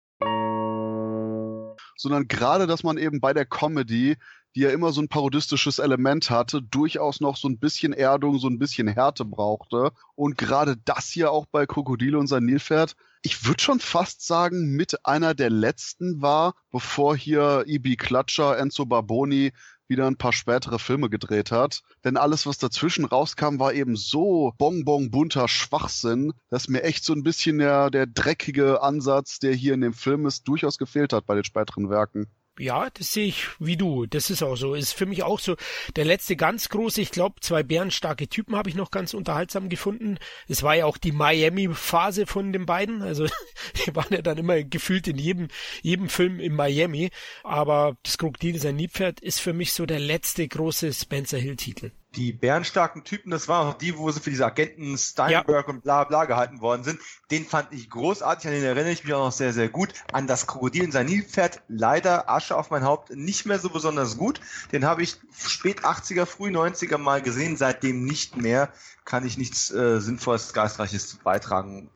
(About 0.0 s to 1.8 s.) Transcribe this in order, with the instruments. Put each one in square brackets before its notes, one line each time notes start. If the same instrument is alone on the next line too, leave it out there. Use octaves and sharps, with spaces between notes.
[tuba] A2 [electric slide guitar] C#5 A#5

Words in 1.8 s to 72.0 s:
sondern gerade, dass man eben bei der Comedy, die ja immer so ein parodistisches Element hatte, durchaus noch so ein bisschen Erdung, so ein bisschen Härte brauchte. Und gerade das hier auch bei Krokodile und sein Nilpferd, ich würde schon fast sagen, mit einer der letzten war, bevor hier Ibi Klatscher, Enzo Barboni wieder ein paar spätere Filme gedreht hat. Denn alles, was dazwischen rauskam, war eben so bonbon bunter Schwachsinn, dass mir echt so ein bisschen der, der dreckige Ansatz, der hier in dem Film ist, durchaus gefehlt hat bei den späteren Werken. Ja, das sehe ich wie du. Das ist auch so. Ist für mich auch so der letzte ganz große. Ich glaube, zwei bärenstarke Typen habe ich noch ganz unterhaltsam gefunden. Es war ja auch die Miami-Phase von den beiden. Also die waren ja dann immer gefühlt in jedem jedem Film in Miami. Aber das Krokodil ist ein Niepferd ist für mich so der letzte große Spencer Hill-Titel die bärenstarken Typen, das waren auch die, wo sie für diese Agenten Steinberg ja. und bla bla gehalten worden sind. Den fand ich großartig, an den erinnere ich mich auch noch sehr, sehr gut. An das Krokodil in sein Nilpferd, leider Asche auf mein Haupt, nicht mehr so besonders gut. Den habe ich spät 80er, früh 90er mal gesehen, seitdem nicht mehr kann ich nichts äh, Sinnvolles, Geistreiches beitragen.